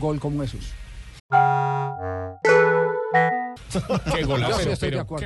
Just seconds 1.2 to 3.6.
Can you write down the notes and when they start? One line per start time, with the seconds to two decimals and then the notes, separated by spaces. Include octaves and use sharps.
1.32 C#3 F#5 G5 F6
1.97 F#2
2.45 E3 G#4 A4 B4 F#6 B6
3.14 E3 F#5 A#6 B6
3.31 B3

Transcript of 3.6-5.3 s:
Qué golazo, Yo sí estoy pero- de acuerdo.